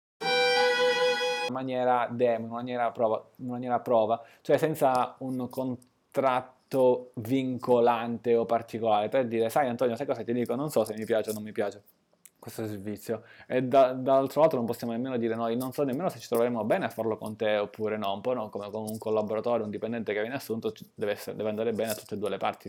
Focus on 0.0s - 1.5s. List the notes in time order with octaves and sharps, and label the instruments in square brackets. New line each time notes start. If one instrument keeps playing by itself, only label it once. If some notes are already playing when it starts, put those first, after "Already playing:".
[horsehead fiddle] B4 [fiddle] G5
[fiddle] G#5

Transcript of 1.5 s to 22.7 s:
maniera demo, in una maniera prova, una maniera prova cioè senza un contratto vincolante o particolare, per dire, sai Antonio, sai cosa ti dico? Non so se mi piace o non mi piace questo servizio. E da, dall'altro lato non possiamo nemmeno dire noi non so nemmeno se ci troveremo bene a farlo con te oppure no un po' no come con un collaboratore un dipendente che viene assunto deve, essere, deve andare bene a tutte e due le parti